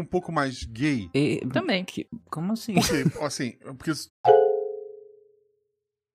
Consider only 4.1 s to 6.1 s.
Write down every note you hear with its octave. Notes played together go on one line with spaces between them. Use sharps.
G#4 A4 C5 F5 F#5 G#5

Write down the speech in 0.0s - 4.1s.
um pouco mais gay? E- Também. que- como assim? Porque, assim, porque se